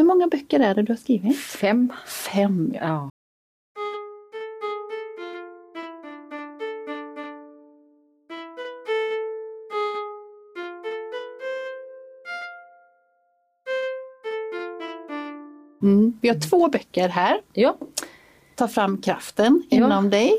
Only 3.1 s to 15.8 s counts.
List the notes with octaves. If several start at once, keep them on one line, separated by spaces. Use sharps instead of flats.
G#4
A4
G#4
A4
F4
E4
D4
D4
A4
D4
D4
E4
B4
A4
G#4
F4
A4
B4
C5
F5
C5
A4
F4
E4
D4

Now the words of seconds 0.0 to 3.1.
Hur många böcker är det du har skrivit? Fem. Fem, ja.